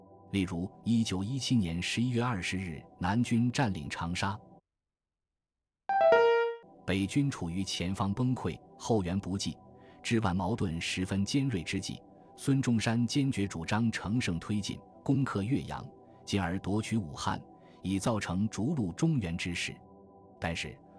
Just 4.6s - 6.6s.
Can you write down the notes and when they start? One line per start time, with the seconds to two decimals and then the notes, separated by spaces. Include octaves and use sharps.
5.89 G5
6.01 E5
6.12 A#4